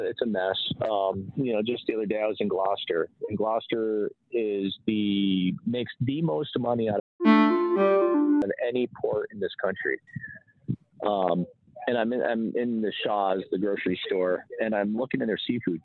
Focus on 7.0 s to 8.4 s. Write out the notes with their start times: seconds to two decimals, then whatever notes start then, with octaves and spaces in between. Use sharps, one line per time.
7.20 F4
7.25 A3 D4
7.50 F4
7.70 F4
7.76 G3 G4
7.89 G4
8.01 F4
8.14 D4
8.27 D4